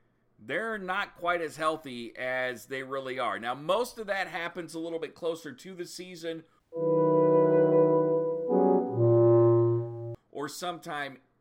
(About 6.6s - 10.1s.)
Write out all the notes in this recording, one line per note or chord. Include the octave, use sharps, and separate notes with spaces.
D#3 F#3 E4 B4
F#3 G3 B3 C#4 G4 G#4
A#2